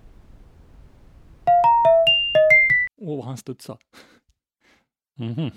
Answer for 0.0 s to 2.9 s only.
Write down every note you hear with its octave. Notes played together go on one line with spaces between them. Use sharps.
F5
A#5
E5
F7
D#5
C7
B6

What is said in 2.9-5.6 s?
Åh, han studsade. Mhm.